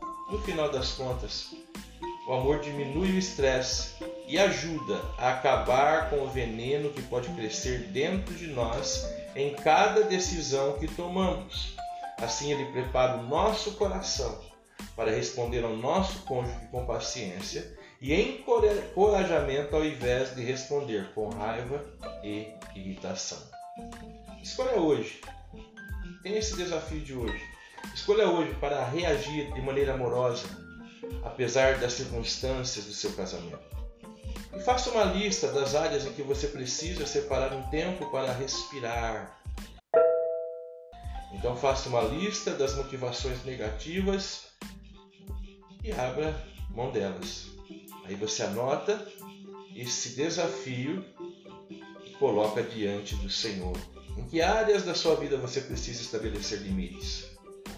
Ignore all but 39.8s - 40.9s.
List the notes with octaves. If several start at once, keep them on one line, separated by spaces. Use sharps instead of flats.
B4 E5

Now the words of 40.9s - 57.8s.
Então faça uma lista das motivações negativas e abra mão delas. Aí você anota esse desafio e coloca diante do Senhor. Em que áreas da sua vida você precisa estabelecer limites?